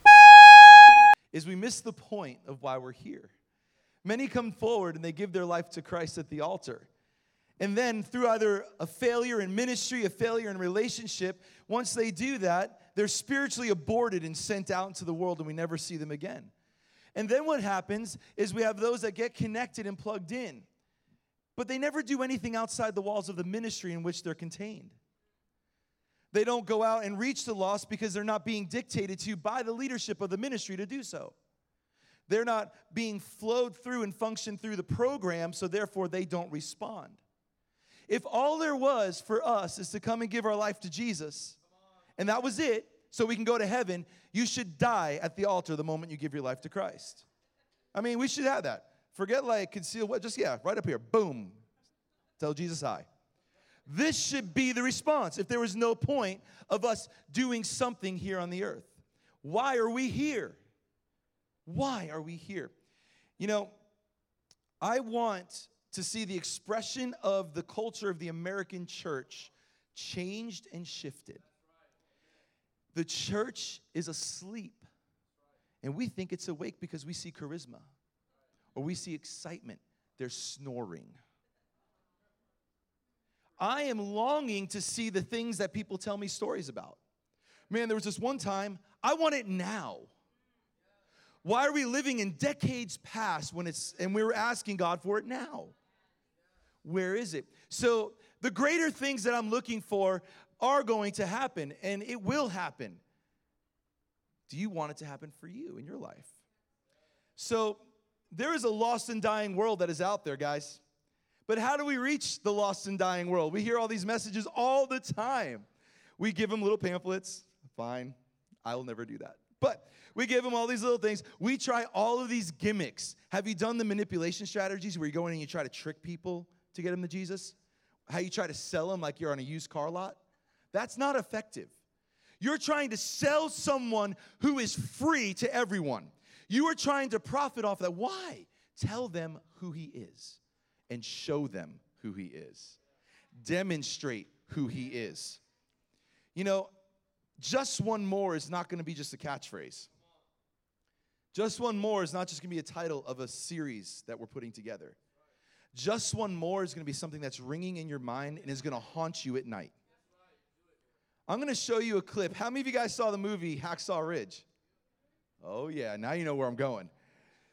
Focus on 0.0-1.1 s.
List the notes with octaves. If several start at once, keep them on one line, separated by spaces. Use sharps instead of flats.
G#5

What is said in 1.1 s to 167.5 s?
is we miss the point of why we're here. Many come forward and they give their life to Christ at the altar. And then, through either a failure in ministry, a failure in relationship, once they do that, they're spiritually aborted and sent out into the world, and we never see them again. And then what happens is we have those that get connected and plugged in, but they never do anything outside the walls of the ministry in which they're contained. They don't go out and reach the lost because they're not being dictated to by the leadership of the ministry to do so. They're not being flowed through and functioned through the program, so therefore they don't respond. If all there was for us is to come and give our life to Jesus, and that was it, so we can go to heaven, you should die at the altar the moment you give your life to Christ. I mean, we should have that. Forget like conceal what, just yeah, right up here, boom. Tell Jesus hi. This should be the response if there was no point of us doing something here on the earth. Why are we here? Why are we here? You know, I want to see the expression of the culture of the American church changed and shifted. The church is asleep, and we think it's awake because we see charisma or we see excitement. They're snoring. I am longing to see the things that people tell me stories about. Man, there was this one time, I want it now. Why are we living in decades past when it's and we are asking God for it now? Where is it? So the greater things that I'm looking for are going to happen and it will happen. Do you want it to happen for you in your life? So there is a lost and dying world that is out there, guys. But how do we reach the lost and dying world? We hear all these messages all the time. We give them little pamphlets. Fine, I will never do that. But we give them all these little things. We try all of these gimmicks. Have you done the manipulation strategies where you go in and you try to trick people? To get them to Jesus, how you try to sell them like you're on a used car lot, that's not effective. You're trying to sell someone who is free to everyone. You are trying to profit off that. Why? Tell them who he is and show them who he is. Demonstrate who he is. You know, just one more is not going to be just a catchphrase. Just one more is not just going to be a title of a series that we're putting together. Just one more is going to be something that's ringing in your mind and is going to haunt you at night. I'm going to show you a clip. How many of you guys saw the movie Hacksaw Ridge? Oh, yeah, now you know where I'm going.